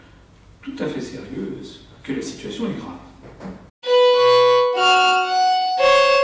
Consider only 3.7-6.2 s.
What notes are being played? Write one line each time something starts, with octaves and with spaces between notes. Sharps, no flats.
B4
B4 C#6
F#4 F6
F#5
C5 C#5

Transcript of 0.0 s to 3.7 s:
tout à fait sérieuse, que la situation est grave